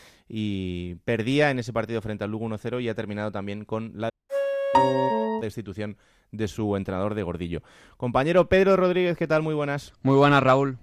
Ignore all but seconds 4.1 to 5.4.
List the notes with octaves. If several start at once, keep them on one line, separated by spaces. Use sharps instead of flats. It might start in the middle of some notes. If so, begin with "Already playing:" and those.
C#5
C3 A#5
A3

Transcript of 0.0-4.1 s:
y perdía en ese partido frente al Lugo 1-0 y ha terminado también con la